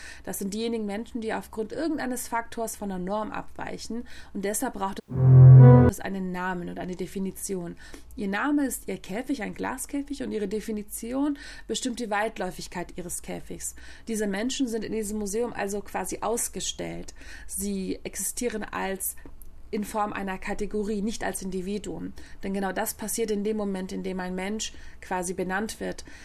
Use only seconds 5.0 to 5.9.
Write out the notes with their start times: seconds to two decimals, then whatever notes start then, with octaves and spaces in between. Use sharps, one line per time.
5.12 F2 C3
5.58 B3